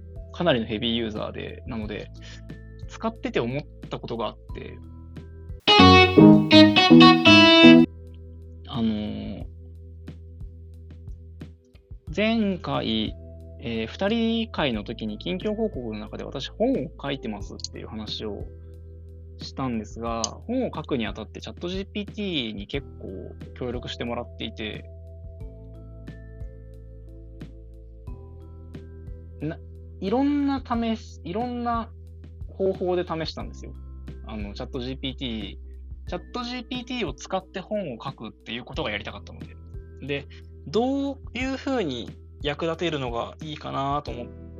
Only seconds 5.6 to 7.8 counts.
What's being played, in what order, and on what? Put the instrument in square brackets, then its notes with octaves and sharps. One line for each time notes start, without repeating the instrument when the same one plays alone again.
[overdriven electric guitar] G#4
[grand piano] F#2 [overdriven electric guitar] F#4
[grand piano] D#3 G#3 D#4
[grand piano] G#2 [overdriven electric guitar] D#4
[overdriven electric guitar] F#4
[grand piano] E3 B3
[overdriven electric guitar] F#4
[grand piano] G#2 [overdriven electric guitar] E4
[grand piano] E3 B3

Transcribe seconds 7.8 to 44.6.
あのー、前回、えー、二人会の時に近況報告の中で私本を書いてますっていう話を したんですが、本を書くにあたってチャット GPT に結構協力してもらっていて、ないろんな試し、いろんな方法で試したんですよ。あの、チャット GPT、チャット GPT を使って本を書くっていうことがやりたかったので。で、どういうふうに役立てるのがいいかなと思っ